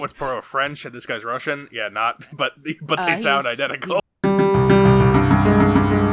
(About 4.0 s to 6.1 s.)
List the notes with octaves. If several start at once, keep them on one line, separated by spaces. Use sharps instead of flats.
G3
G3
C2
G3
C2
C2
G2
G2
G#3
G2
G2
G#3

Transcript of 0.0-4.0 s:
what's Poirot French, and this guy's Russian. Yeah, not, but but they Uh, sound he's- identical.